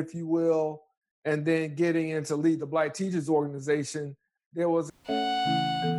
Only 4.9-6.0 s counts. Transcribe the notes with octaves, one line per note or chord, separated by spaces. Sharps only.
A3 C#4 A4 C#5 E5 F#5
C#3 E3 A3 C#4 E4
E3 B3 A4